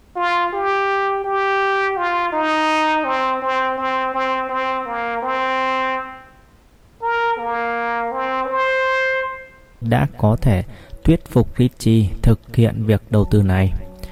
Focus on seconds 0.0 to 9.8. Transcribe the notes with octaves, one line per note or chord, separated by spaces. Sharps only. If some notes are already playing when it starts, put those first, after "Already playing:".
F4
G4
G4
F4
D#4
C4
C4
C4
C4
C4
A#3
C4
A#4
A#3
C4
C5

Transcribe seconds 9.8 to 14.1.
đã có thể thuyết phục Ritchie thực hiện việc đầu tư này.